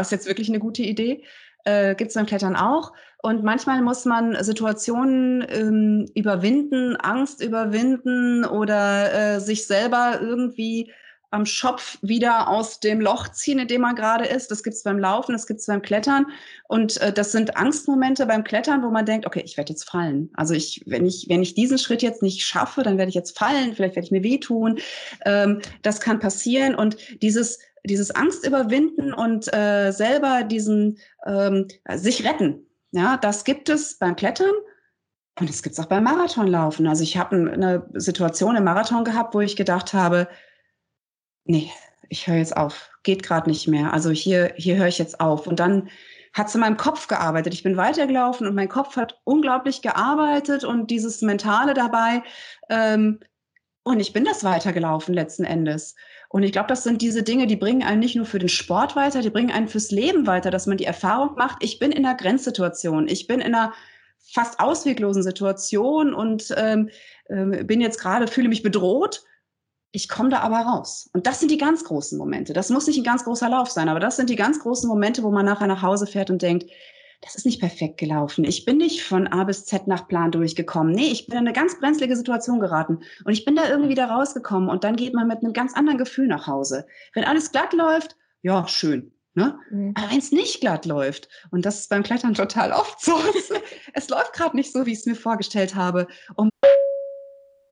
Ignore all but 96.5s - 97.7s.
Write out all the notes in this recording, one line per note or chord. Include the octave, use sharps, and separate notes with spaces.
C#5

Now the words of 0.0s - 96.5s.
das jetzt wirklich eine gute Idee? Äh, Gibt es beim Klettern auch. Und manchmal muss man Situationen ähm, überwinden, Angst überwinden oder äh, sich selber irgendwie am Schopf wieder aus dem Loch ziehen, in dem man gerade ist. Das gibt's beim Laufen, das gibt's beim Klettern. Und äh, das sind Angstmomente beim Klettern, wo man denkt, okay, ich werde jetzt fallen. Also ich, wenn ich, wenn ich diesen Schritt jetzt nicht schaffe, dann werde ich jetzt fallen, vielleicht werde ich mir wehtun. Ähm, das kann passieren. Und dieses, dieses Angst überwinden und äh, selber diesen ähm, sich retten, ja, das gibt es beim Klettern. Und es gibt's auch beim Marathonlaufen. Also ich habe eine Situation im Marathon gehabt, wo ich gedacht habe, nee, ich höre jetzt auf, geht gerade nicht mehr. Also hier, hier höre ich jetzt auf. Und dann hat es in meinem Kopf gearbeitet. Ich bin weitergelaufen und mein Kopf hat unglaublich gearbeitet und dieses Mentale dabei. Ähm, und ich bin das weitergelaufen letzten Endes. Und ich glaube, das sind diese Dinge, die bringen einen nicht nur für den Sport weiter, die bringen einen fürs Leben weiter, dass man die Erfahrung macht, ich bin in einer Grenzsituation, ich bin in einer fast ausweglosen Situation und ähm, äh, bin jetzt gerade, fühle mich bedroht ich komme da aber raus. Und das sind die ganz großen Momente. Das muss nicht ein ganz großer Lauf sein, aber das sind die ganz großen Momente, wo man nachher nach Hause fährt und denkt, das ist nicht perfekt gelaufen. Ich bin nicht von A bis Z nach Plan durchgekommen. Nee, ich bin in eine ganz brenzlige Situation geraten. Und ich bin da irgendwie wieder rausgekommen. Und dann geht man mit einem ganz anderen Gefühl nach Hause. Wenn alles glatt läuft, ja, schön. Ne? Mhm. Aber wenn es nicht glatt läuft, und das ist beim Klettern total oft so, es, es läuft gerade nicht so, wie ich es mir vorgestellt habe, und